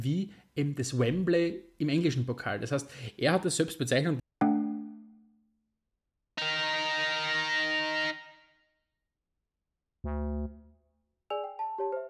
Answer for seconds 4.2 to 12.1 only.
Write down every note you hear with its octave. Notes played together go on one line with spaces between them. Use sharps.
A3 D4 F#5 G5
D#4 A#4
D2
G#4 D5 G#5 E6 F7
G5
A5
G4 C#5 A5
C5 E5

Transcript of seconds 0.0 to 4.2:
wie eben das Wembley im englischen Pokal. Das heißt, er hat es selbst bezeichnet,